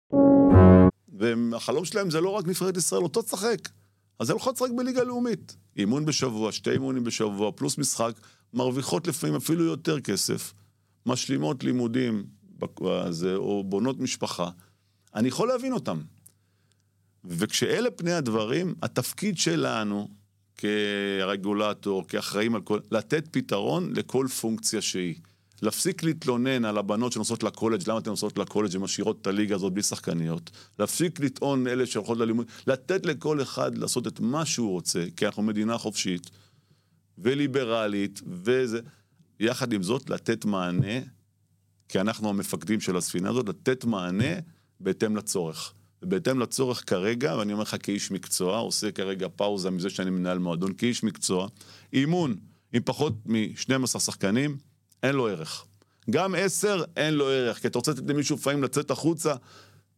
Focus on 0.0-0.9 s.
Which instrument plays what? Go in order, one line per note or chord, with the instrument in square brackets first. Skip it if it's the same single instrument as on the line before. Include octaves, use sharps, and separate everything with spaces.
[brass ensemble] F#1 C2 C#4
[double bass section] F#2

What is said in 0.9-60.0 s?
והחלום שלהם זה לא רק נבחרת ישראל, אותו תשחק. אז הן הולכות לשחק בליגה לאומית. אימון בשבוע, שתי אימונים בשבוע, פלוס משחק, מרוויחות לפעמים אפילו יותר כסף, משלימות לימודים, בזה, או בונות משפחה. אני יכול להבין אותם. וכשאלה פני הדברים, התפקיד שלנו, כרגולטור, כאחראים על כל, לתת פתרון לכל פונקציה שהיא. להפסיק להתלונן על הבנות שנוסעות לקולג', למה אתן נוסעות לקולג' ומשאירות את הליגה הזאת בלי שחקניות. להפסיק לטעון אלה שהולכות ללימוד, לתת לכל אחד לעשות את מה שהוא רוצה, כי אנחנו מדינה חופשית וליברלית, וזה, יחד עם זאת לתת מענה, כי אנחנו המפקדים של הספינה הזאת, לתת מענה בהתאם לצורך. ובהתאם לצורך כרגע, ואני אומר לך כאיש מקצוע, עושה כרגע פאוזה מזה שאני מנהל מועדון כאיש מקצוע, אימון עם פחות מ-12 שחקנים, אין לו ערך. גם 10 אין לו ערך, כי אתה רוצה לתת למישהו לפעמים לצאת החוצה,